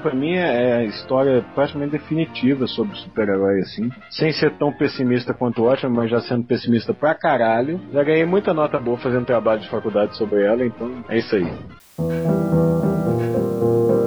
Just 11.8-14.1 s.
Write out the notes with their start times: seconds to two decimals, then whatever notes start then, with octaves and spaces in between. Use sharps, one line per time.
11.98 E2
12.25 E3 G3
12.52 E2
12.80 E3 G3
13.06 A#2
13.34 G3 C4
13.61 A#2
13.89 G3 C4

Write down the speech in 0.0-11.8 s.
Pra mim é, é a história praticamente definitiva sobre super-herói assim, sem ser tão pessimista quanto o Watchmen, mas já sendo pessimista pra caralho. Já ganhei muita nota boa fazendo trabalho de faculdade sobre ela, então é isso aí.